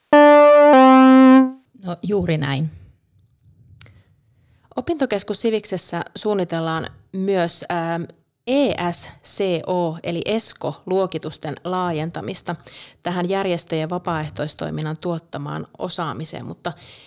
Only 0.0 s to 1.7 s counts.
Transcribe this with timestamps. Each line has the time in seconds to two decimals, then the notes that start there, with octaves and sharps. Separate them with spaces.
0.13 D4
0.73 C4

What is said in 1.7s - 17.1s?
No juuri näin. Opintokeskus Siviksessä suunnitellaan myös ESCO eli ESCO-luokitusten laajentamista tähän järjestöjen vapaaehtoistoiminnan tuottamaan osaamiseen, mutta